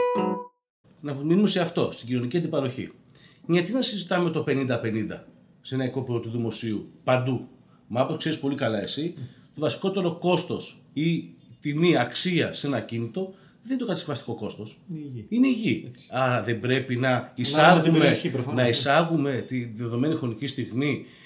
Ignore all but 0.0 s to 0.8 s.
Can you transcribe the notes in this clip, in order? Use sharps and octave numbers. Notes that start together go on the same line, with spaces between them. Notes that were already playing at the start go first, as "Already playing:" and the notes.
Already playing: B4
G#2 F#3